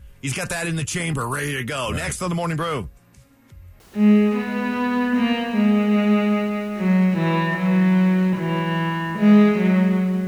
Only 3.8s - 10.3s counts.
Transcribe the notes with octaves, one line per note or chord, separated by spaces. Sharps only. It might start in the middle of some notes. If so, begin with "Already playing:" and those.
G#3
B3
A#3
G#3
F#3
E3
F#3
E3
G#3
F#3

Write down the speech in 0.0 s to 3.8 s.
he's got that in the chamber ready to go. Next on the morning brew.